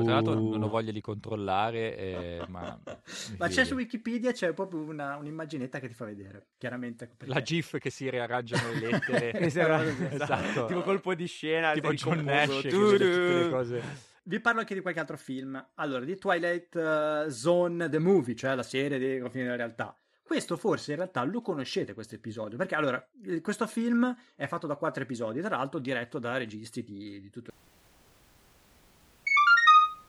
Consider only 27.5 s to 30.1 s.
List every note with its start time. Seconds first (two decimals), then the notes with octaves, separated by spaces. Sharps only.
29.27 C#7
29.37 D6
29.47 F6
29.57 A#6
29.67 D#6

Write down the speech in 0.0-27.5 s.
Tra l'altro non ho voglia di controllare, eh, ma... ma c'è su Wikipedia, c'è proprio una, un'immaginetta che ti fa vedere, chiaramente. Perché... La GIF che si riarrangiano le lettere. esatto. esatto. Tipo colpo di scena. Tipo John Nash, tutte le cose vi parlo anche di qualche altro film. Allora, di Twilight uh, Zone The Movie, cioè la serie di Confini della Realtà. Questo forse in realtà lo conoscete questo episodio, perché allora questo film è fatto da quattro episodi, tra l'altro diretto da registi di, di tutto